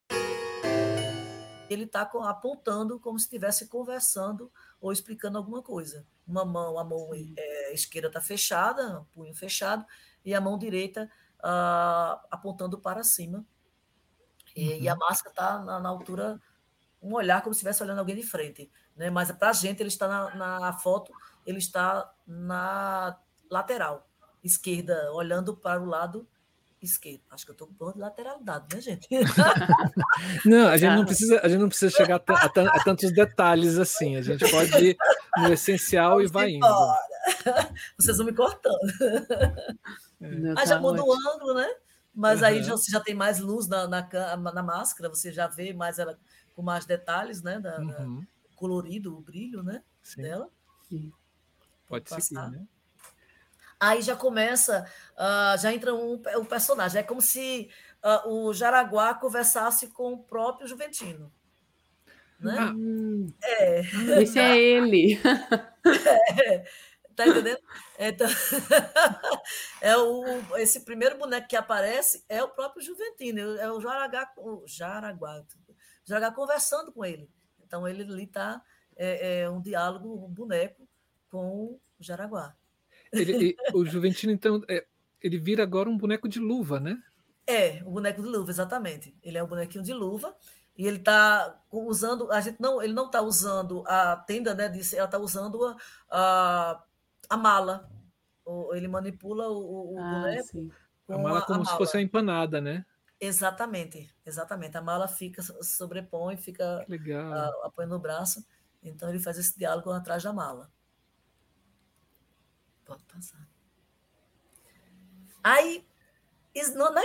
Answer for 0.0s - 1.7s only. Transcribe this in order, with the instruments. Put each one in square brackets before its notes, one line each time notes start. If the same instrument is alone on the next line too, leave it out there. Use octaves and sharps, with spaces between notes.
[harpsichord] B3 F#4 G#4 A#4
A2 C3 G4
F#5